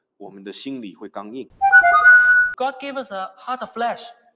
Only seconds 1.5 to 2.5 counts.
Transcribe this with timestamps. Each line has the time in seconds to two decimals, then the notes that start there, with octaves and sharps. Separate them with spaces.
1.62 G5
1.72 F#6
1.83 F5
1.93 D#6
2.03 F#6